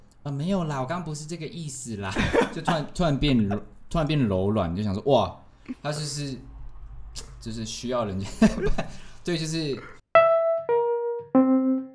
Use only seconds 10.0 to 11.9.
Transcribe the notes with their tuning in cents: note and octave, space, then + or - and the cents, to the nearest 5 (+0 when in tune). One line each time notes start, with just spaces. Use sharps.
E5 +5
A#4 +25
C4 +0